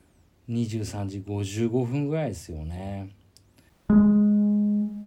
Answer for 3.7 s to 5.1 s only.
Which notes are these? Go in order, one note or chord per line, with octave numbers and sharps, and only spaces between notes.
G#3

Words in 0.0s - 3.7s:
う23時55分ぐらいですよね。